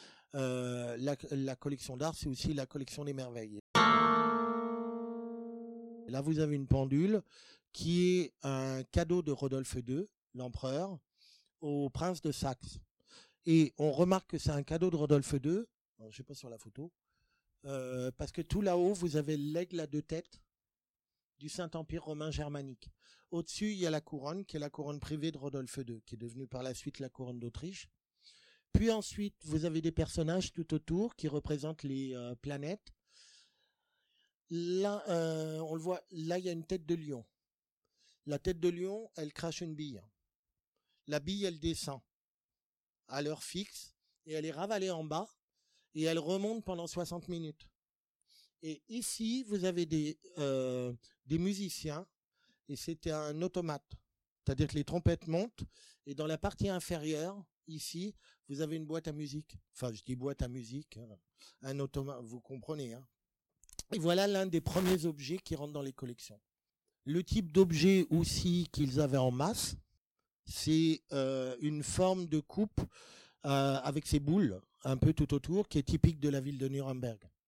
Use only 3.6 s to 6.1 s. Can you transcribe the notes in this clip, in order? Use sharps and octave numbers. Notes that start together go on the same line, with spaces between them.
A3 A#3